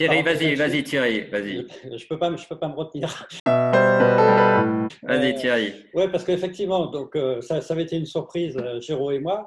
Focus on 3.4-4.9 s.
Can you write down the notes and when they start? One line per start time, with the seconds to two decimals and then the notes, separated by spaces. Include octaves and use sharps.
3.46 B2 E5
3.72 G3 C5
4.00 B2 B4
4.18 A4
4.28 G3
4.37 B4
4.55 A2